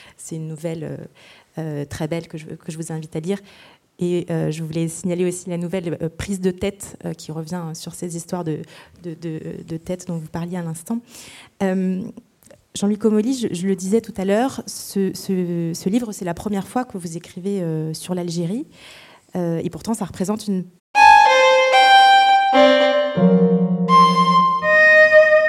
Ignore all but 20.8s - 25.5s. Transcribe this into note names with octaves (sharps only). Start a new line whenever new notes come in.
G#5 A5
C5
G5
C4 D5
F3 F#3 A#4
C6
D#5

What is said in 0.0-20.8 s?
C'est une nouvelle. très belle que je, que je vous invite à lire. Et euh, je voulais signaler aussi la nouvelle euh, prise de tête euh, qui revient sur ces histoires de, de, tête dont vous parliez à l'instant. Jean-Louis Comolli, je, le disais tout à l'heure, ce, livre, c'est la première fois que vous écrivez sur l'Algérie. et pourtant, ça représente une,